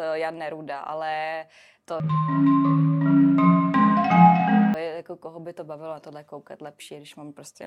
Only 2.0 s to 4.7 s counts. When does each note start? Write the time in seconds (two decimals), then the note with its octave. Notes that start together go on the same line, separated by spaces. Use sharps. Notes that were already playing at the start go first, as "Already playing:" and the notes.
Already playing: D#3
2.09 C6
2.28 F#3 C#4
2.46 C6
2.64 D#3 C#6
3.01 F#3 C#4
3.38 F3 C6
3.74 G#3 C4 C6
3.97 F5
4.04 F#5
4.11 F3 G#5
4.36 F#5
4.47 G#3 C4